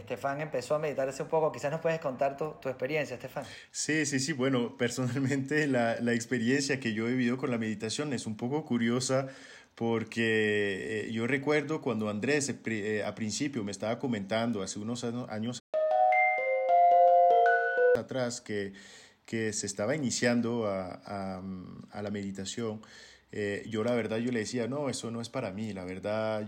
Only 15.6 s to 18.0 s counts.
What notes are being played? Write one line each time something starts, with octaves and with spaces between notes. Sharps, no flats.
D#5
F#5
C7
C5
F5
C5
F5
A#4
F#6
B4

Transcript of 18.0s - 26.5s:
atrás que, que se estaba iniciando a, a la meditación. Eh, yo la verdad yo le decía, no, eso no es para mí, la verdad